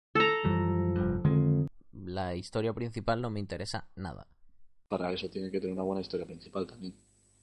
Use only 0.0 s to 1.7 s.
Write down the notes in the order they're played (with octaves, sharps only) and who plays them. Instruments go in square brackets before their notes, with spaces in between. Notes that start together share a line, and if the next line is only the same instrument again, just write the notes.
[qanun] A4 A#5
[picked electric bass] F#2 E3 G3 [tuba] F3
[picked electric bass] F1 G2
[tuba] F2 [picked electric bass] D3 D#3 G#3